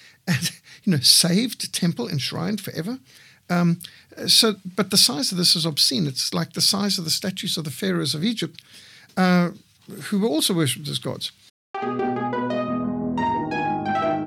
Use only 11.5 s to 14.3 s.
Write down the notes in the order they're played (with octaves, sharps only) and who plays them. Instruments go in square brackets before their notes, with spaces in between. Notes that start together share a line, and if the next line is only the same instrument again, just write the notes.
[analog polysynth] G4
[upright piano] B2 [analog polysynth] G#4
[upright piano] B2 [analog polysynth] G4
[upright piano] B2 [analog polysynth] G#4
[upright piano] B2 [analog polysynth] B4
[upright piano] G#3 [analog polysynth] D#5
[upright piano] E2
G#3
E2
[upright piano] A#1 [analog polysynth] A#5
[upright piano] D#3
[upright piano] D#3 [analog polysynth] G#5
[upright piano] G#2
[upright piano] G#2 [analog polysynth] G5
[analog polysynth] E5
[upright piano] D#3 [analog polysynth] G5